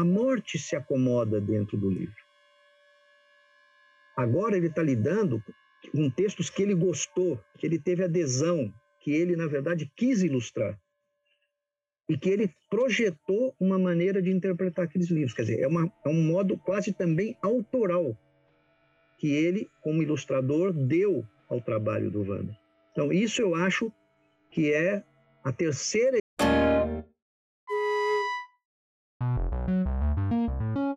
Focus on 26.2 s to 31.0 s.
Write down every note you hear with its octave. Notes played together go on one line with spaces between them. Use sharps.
D#2 A#2 G3 A3 A#3 C#4 F4 D#5
G#4 B5
B2
F1
B1
F#3
C2
D2
G2
A#3
C2
A2
C#4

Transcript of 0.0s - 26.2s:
morte se acomoda dentro do livro. Agora ele está lidando com textos que ele gostou, que ele teve adesão, que ele, na verdade, quis ilustrar. E que ele projetou uma maneira de interpretar aqueles livros. Quer dizer, é, uma, é um modo quase também autoral que ele, como ilustrador, deu ao trabalho do Wander. Então, isso eu acho que é a terceira